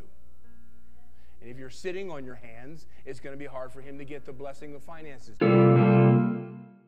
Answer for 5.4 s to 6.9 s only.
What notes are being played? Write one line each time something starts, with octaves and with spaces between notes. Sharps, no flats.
C3 G3 A#3 F4 A4
C3 G3 A#3 F4 A4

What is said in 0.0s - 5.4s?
And if you're sitting on your hands, it's going to be hard for Him to get the blessing of finances